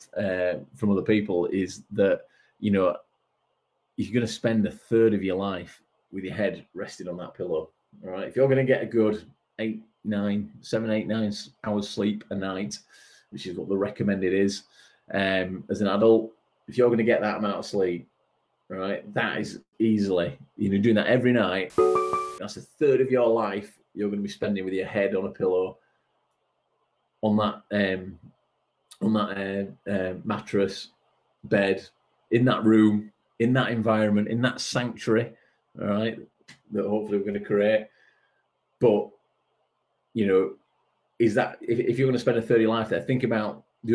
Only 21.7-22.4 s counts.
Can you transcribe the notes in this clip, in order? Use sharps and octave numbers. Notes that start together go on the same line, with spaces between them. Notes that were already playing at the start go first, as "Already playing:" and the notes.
F#4 A4 C#5 D#6
D6
D6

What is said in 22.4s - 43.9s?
That's a third of your life you're going to be spending with your head on a pillow, on that um, on that uh, uh, mattress, bed, in that room, in that environment, in that sanctuary, all right, that hopefully we're going to create. But you know, is that if, if you're going to spend a 30 life there, think about the